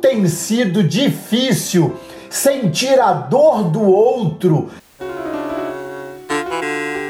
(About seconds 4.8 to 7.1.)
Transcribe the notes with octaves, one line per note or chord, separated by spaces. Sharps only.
C#3 F#4
F4
E4
D#4
D4
E4
F#4
D3 F4
F#4
E3
D3
G4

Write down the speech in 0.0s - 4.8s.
tem sido difícil sentir a dor do outro